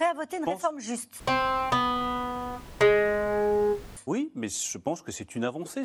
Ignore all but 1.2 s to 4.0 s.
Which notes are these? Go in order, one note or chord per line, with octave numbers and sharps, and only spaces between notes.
C4
B3
G#3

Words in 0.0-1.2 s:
Prêt à voter une pense- réforme juste.